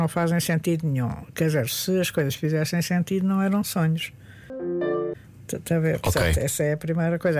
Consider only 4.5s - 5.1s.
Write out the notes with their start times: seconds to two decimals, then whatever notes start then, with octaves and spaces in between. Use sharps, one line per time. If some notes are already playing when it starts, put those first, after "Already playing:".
Already playing: C4
4.60 F3
4.81 D3 D5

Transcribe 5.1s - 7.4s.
Está a ver? Portanto, Ok. essa é a primeira coisa.